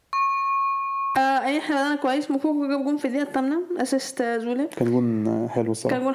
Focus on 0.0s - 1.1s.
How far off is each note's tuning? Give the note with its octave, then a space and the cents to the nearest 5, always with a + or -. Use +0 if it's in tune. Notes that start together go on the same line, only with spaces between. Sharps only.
C#6 -20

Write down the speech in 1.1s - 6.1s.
آه يعني إحنا بدأنا كويس. موكوكو جاب جون في الدقيقه الثامنه assist آه، زولي كان جون حلو كان الصراحه جون